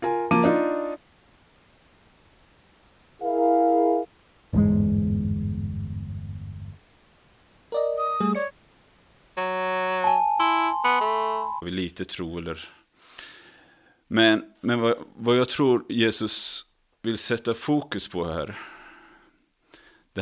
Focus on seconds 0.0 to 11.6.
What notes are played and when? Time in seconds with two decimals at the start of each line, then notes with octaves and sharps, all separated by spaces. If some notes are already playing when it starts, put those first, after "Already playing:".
0.02 F4 A#4 G#5
0.31 F3 A#3 A5 D6 D#7
0.44 D4 D#4 F4
3.22 E4 G#4 A#4 F5
4.53 G1 E2 G#2 G#3
7.72 A#4 D5 D#5
7.98 D#6
8.20 G3 A3 G#4
8.35 C#5 D5 C#7
9.37 F#3
10.04 G#5 A5
10.40 E4 C6
10.85 B3 B5
11.01 A3